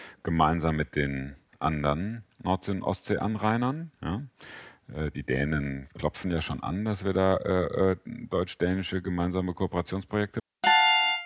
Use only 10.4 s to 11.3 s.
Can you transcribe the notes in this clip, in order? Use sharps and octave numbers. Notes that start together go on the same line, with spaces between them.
F5 F#5 A5